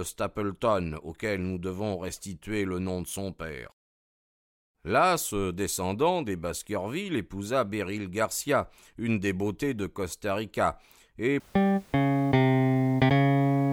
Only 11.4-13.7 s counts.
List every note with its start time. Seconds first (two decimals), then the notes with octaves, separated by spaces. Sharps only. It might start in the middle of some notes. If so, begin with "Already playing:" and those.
11.55 G3
11.94 C#3
12.33 C3
13.02 C3
13.11 C#3